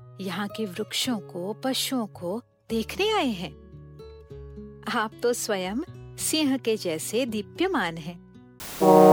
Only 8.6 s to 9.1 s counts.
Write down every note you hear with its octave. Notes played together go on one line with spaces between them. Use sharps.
D#3 F#3